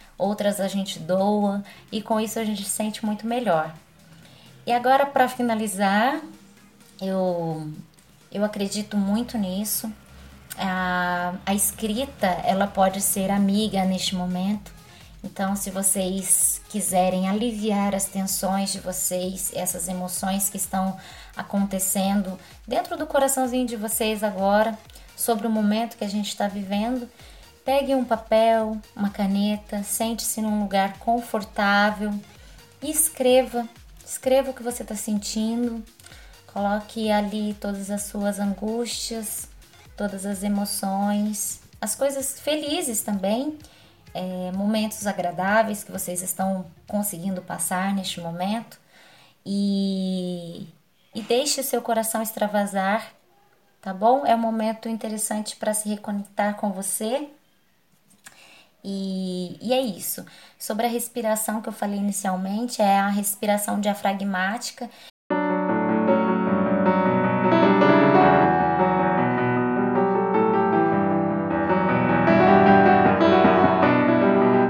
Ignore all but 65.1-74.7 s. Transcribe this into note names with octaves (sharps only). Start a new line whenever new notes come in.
F#3 D4
F#3
A2 D4
A2
F#3 C#4
F#3
G2
G2
F#3
B2
B2
F#3
E4
G3 D4
C#3 D4
E4
C#3
F#4
E2
E2
E2
F#3
E2
B2
B2
B2
G3
F#3 G4
F#3 A4
A2 A4
A2 G4
E3 G4
G2
E3
G2
E2
F#3
B2
E2
G2 E4
F#4
G2 G4
G2 G4
G2 F#4
F#2
G3 E4
F#4
F#2
F#4
F#2
B2 D4
B2
E4
G3
G4
B2
G4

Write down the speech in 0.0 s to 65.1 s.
outras a gente doa e com isso a gente se sente muito melhor. E agora para finalizar, eu eu acredito muito nisso. A, a escrita ela pode ser amiga neste momento. Então, se vocês quiserem aliviar as tensões de vocês, essas emoções que estão acontecendo dentro do coraçãozinho de vocês agora, sobre o momento que a gente está vivendo, pegue um papel, uma caneta, sente-se num lugar confortável e escreva. Escreva o que você está sentindo, coloque ali todas as suas angústias, todas as emoções, as coisas felizes também, é, momentos agradáveis que vocês estão conseguindo passar neste momento. E, e deixe o seu coração extravasar tá bom? É um momento interessante para se reconectar com você. E, e é isso. Sobre a respiração que eu falei inicialmente, é a respiração diafragmática,